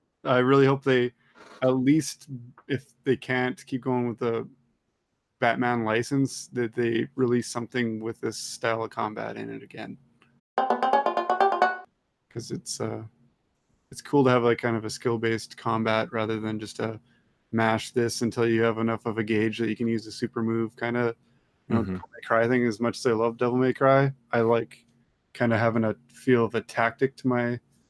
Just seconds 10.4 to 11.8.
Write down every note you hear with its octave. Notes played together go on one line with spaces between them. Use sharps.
C4
B3
C4
C#4
F4
F4
F#4
G4
F4
F#4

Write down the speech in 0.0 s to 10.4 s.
I really hope they, at least if they can't keep going with the Batman license, that they release something with this style of combat in it again,